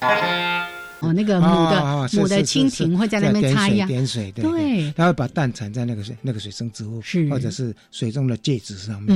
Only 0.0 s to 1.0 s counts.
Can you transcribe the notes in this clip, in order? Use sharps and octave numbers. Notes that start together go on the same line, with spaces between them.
B2
G#3
A#3
F3